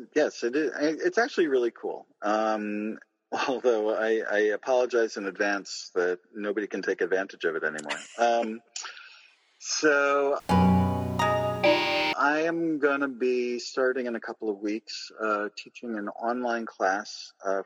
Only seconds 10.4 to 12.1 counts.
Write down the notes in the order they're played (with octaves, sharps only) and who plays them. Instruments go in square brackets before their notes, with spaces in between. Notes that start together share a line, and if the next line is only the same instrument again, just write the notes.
[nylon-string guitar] F#2 B2 G4 [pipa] C#4 B4
[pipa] G#3 A#5 [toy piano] D#6
[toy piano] D#4 F4 D5 [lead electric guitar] G4 A#4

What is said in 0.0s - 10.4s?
yes, it is. It's actually really cool. Um, although I, I apologize in advance that nobody can take advantage of it anymore. Um, so